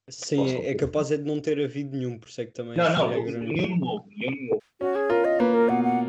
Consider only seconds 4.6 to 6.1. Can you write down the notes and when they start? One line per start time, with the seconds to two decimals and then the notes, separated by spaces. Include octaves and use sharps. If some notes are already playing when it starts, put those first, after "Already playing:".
4.80 C#4 F#4
4.95 G#4
5.10 F4 A#4
5.25 D#5
5.40 A#3 B4
5.54 A#4
5.69 B2 F#5
5.84 F#5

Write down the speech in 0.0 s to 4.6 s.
Sim, é, é capaz é de não ter havido nenhum, por isso é que também Não, não, regra não- nenhum houve, nenhum.